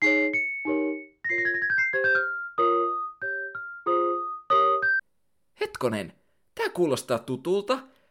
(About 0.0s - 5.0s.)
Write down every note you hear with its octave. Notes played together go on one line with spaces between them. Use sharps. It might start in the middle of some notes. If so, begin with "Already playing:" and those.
D#4 G#4 C#5 C7
C#7
D#4 G4 A#4 C#5
A#6
F4 A#4 C#5 C7
A#6
G#6
A#6
G#6
G6
C7
G4 C5 G#6
G6
F6
F4 A#4 C#5 D#6
G4 C#5 G6
F6
F4 G#4 C5 D#6
G4 A#4 C#5 D#6
G6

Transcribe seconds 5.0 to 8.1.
Hetkonen, tää kuulostaa tutulta.